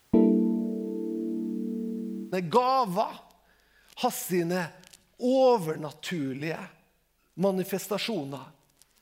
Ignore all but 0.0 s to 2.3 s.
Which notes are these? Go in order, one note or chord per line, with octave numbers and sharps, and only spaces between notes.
G3 A#3 D4 E4 A4